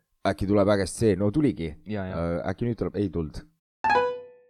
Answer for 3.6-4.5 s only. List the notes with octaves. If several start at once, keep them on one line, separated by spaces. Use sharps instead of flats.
A5
G#5
B4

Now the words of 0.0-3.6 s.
äkki tuleb äge stseen, no tuligi. Äh, äkki nüüd tuleb, ei tulnud.